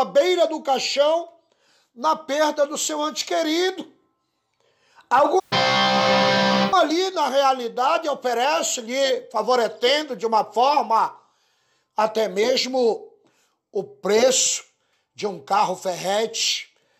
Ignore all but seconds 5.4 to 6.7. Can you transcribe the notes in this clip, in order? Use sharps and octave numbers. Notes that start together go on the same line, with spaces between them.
G3 C5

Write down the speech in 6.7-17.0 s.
ali, na realidade, oferece-lhe, favorecendo de uma forma até mesmo o preço de um carro ferrete